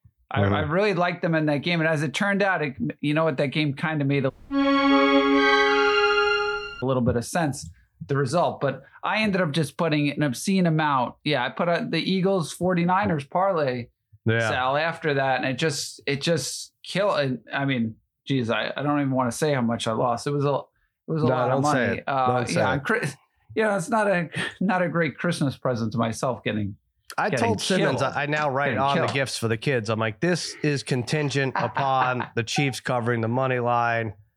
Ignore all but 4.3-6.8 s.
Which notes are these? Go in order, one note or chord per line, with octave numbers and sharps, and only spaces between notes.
C#4 C#6
G#4
C#6 G6 B6
F6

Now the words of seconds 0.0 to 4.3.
I. I really liked them in that game. And as it turned out, it, you know what, that game kind of made a